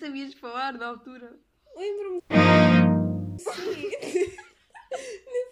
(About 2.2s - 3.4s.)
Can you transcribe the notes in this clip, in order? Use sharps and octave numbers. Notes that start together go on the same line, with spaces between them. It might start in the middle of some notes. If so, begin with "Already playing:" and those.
G2 F3 A#3 D#4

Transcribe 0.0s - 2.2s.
sabias falar na altura. Lembro-me